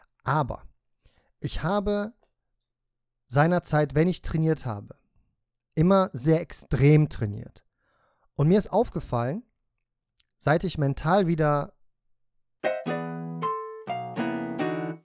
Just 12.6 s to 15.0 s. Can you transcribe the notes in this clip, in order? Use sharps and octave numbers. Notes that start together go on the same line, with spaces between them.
C5 D#5 E5 F#5
E3 B3 G#4 B4 D5
A4 C6
B1 F5
F2 C#3 A#3 B3 E4
D3 E3 D4 D#4 F#4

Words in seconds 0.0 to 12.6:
Aber ich habe seinerzeit, wenn ich trainiert habe, immer sehr extrem trainiert. Und mir ist aufgefallen, seit ich mental wieder